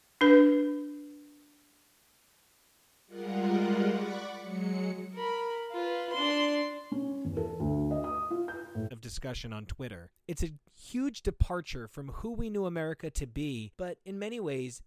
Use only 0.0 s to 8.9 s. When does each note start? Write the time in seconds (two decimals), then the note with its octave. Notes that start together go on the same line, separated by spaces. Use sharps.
0.21 D4 B4
3.07 G3 G#3 F4 A#4 F#5
3.88 D5 F#5 B5 C#6 D6
4.40 F#3 G#3 C#7
5.14 A#4 B5
5.71 F4 B4
6.12 D4 C6
6.92 C#4
7.25 E2
7.37 A4
7.60 D2
7.91 D#5
8.04 D#6
8.30 F4
8.48 G6
8.75 A2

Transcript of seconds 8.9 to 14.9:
of discussion on Twitter. It's a huge departure from who we knew America to be, but in many ways,